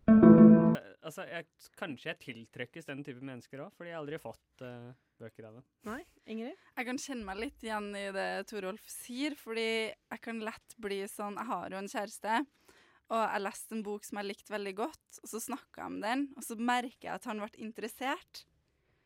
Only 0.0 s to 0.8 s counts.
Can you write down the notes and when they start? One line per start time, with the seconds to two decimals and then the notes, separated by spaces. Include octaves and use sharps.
0.08 A3
0.22 E3 A3
0.38 A3